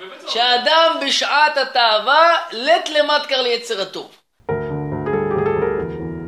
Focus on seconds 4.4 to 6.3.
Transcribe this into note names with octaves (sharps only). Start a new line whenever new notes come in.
D2 A#4
D3
D2
G#4
G3 A4
G4
D2 G#4
A4
D2
A#4
E2
E2